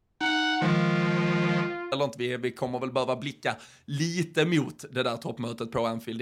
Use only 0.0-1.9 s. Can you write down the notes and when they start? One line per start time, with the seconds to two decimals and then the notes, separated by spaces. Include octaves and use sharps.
0.21 D#4 F#5
0.62 D#3 F3 G#3 F4